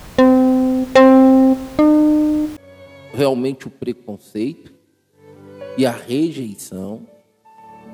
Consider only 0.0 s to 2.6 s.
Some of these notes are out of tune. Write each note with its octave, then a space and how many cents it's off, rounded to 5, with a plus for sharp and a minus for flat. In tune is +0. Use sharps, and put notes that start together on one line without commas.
C4 -25
C4 +10
D#4 -45